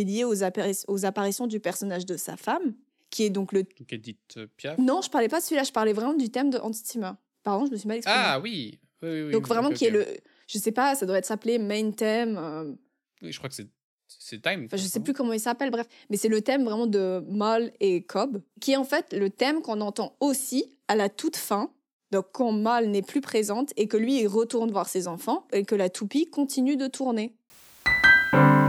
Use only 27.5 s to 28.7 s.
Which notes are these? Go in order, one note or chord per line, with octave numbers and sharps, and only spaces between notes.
B6
G6 B6
D3 G3 C4